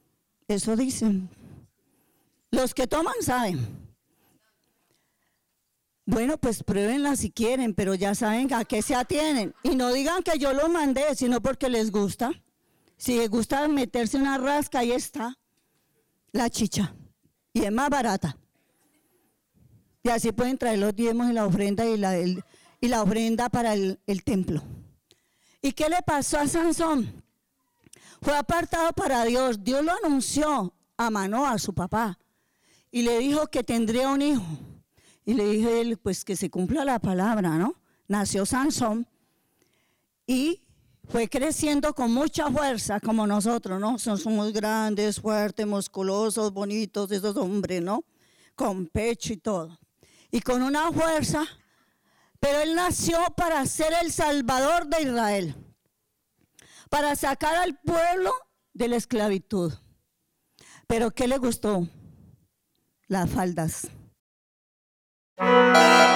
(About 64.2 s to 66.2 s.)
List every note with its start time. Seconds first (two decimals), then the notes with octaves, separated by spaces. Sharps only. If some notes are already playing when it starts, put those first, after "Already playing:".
65.39 F#3 B3 A#4 B4
65.74 E4 A#4 E5 G5 F6